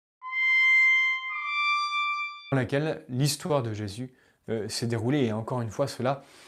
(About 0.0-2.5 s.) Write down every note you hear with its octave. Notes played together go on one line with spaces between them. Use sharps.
C6
D6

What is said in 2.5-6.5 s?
lequel l'histoire de Jésus s'est déroulée. Et encore une fois, cela